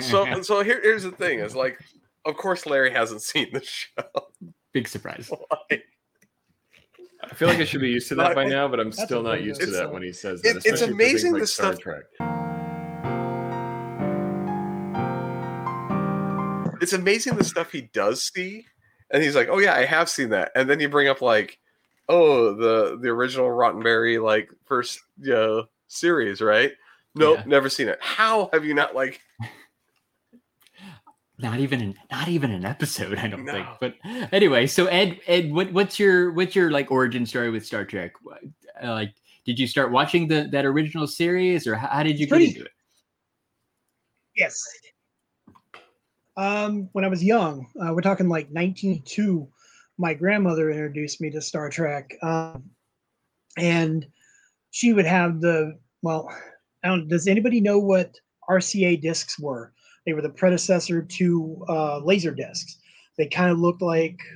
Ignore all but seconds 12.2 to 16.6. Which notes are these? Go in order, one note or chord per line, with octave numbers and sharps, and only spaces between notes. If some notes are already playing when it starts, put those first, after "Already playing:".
Already playing: F2 D#3 A#3 A#5
C3 F3 A#3
A#5
G2 D3 F3
G#5
C3 F3 A#3 G5
A#5
C6
G2 D#3 G3 C4 D6
D6
C6